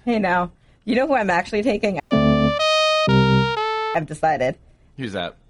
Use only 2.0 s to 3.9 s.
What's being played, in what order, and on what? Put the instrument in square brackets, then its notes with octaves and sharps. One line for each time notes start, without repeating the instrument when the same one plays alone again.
[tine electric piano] D2 D3 A3 C4 [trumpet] D5
[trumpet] D#5
[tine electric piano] C2 C3 G3 [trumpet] A#4
[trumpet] A4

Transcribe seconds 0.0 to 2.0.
Hey, now, you know who I'm actually taking?